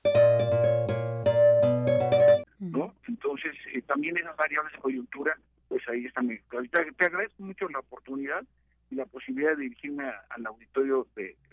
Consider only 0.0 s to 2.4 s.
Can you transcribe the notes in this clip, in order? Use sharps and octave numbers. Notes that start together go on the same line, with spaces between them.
D5
A#2 D#5
D5
A#2
C#5
A#2 C#5
A#2 D5
B2 D5
C#5
B2
D5
C#5
D5